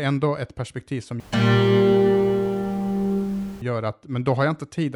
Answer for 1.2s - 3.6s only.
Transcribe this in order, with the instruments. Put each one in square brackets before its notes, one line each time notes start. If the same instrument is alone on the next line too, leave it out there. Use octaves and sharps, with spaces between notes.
[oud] A#2 G3